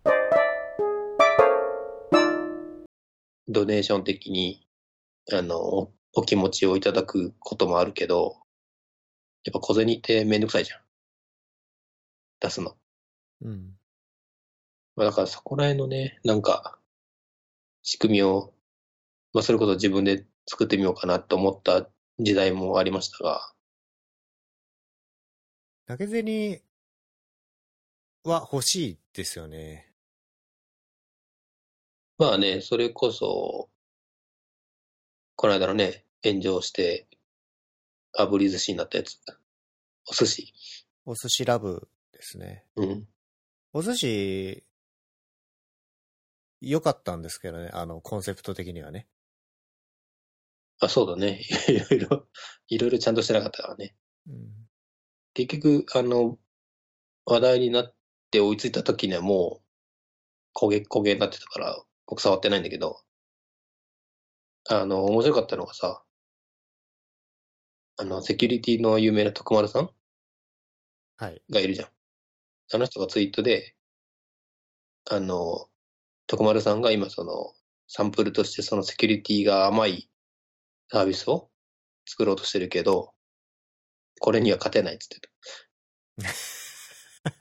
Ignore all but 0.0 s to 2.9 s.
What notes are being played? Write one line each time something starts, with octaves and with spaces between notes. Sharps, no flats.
C5 D5 D#5
D5 E5
G#4
D5 E5 D6
A4 A#4 C5 C#5 F5 D#6
D#4 F4 D5 E6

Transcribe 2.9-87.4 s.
ドネーション的に、あの、おお気持ちをいただくこともあるけど、やっぱ小銭ってめんどくさいじゃん。出すの。うん。まあ、だからそこら辺のね、なんか、仕組みを、まあ、それこそ自分で作ってみようかなと思った時代もありましたが、投げ銭は欲しいですよね。まあね、それこそ、この間のね、炎上して、炙り寿司になったやつ。お寿司。お寿司ラブですね。うん。お寿司、良かったんですけどね、あの、コンセプト的にはね。あ、そうだね。いろいろ、いろいろちゃんとしてなかったからね。うん。結局、あの、話題になって追いついた時にはもう、焦げ焦げになってたから、僕触ってないんだけど、あの、面白かったのがさ、あの、セキュリティの有名な徳丸さんはい。がいるじゃん。あの人がツイートで、あの、徳丸さんが今その、サンプルとしてそのセキュリティが甘いサービスを作ろうとしてるけど、これには勝てないっつってた。